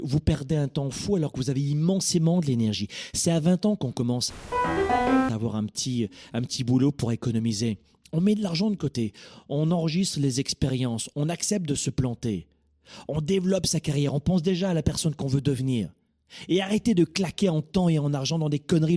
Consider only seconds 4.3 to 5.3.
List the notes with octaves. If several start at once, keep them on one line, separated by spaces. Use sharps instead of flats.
B4
E2
G4
B3
C4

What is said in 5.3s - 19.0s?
à avoir un petit, un petit boulot pour économiser. On met de l'argent de côté, on enregistre les expériences, on accepte de se planter, on développe sa carrière, on pense déjà à la personne qu'on veut devenir. Et arrêtez de claquer en temps et en argent dans des conneries,